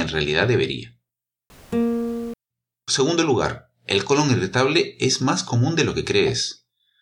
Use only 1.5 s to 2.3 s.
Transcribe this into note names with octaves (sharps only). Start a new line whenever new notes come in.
A#3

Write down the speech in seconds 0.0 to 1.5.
en realidad debería.